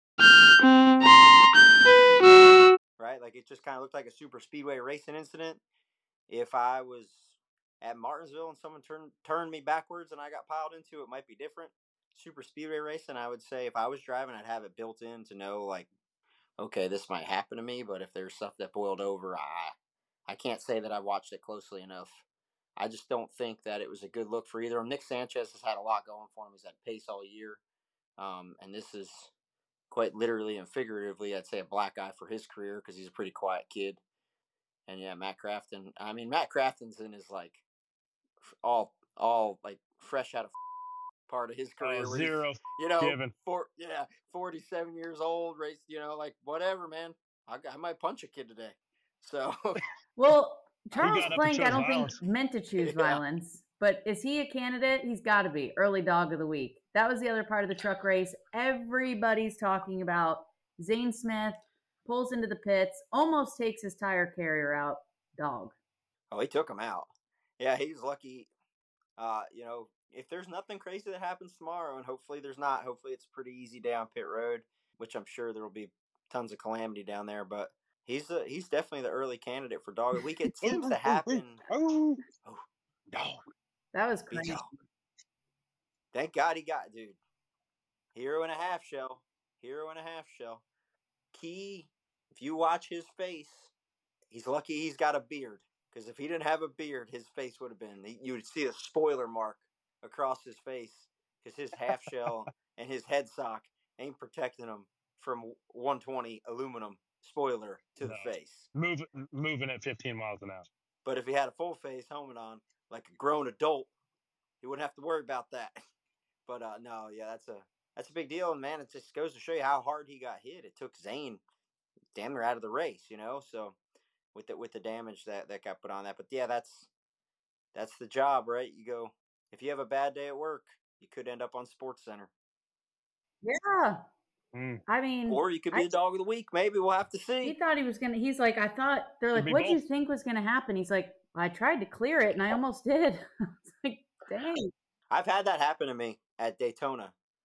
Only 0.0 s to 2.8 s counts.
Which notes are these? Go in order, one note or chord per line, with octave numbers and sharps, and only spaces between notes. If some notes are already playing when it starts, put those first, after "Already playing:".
F6 G6
C4
A#5 C6
G6
B4
F#4 E6